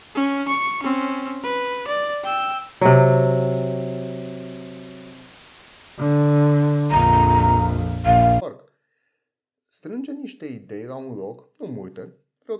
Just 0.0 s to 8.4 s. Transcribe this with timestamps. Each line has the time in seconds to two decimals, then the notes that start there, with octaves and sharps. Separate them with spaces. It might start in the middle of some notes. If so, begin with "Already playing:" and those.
0.15 C#4
0.48 C#6
0.83 C4 C#4
1.43 B4
1.88 D5
2.24 G5 E6
2.81 C3 F#3
5.99 D3
6.91 A#1 F2 A#5
8.06 A#1 F5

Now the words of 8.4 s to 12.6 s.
arc. Strânge niște idei la un loc, nu multe, vreo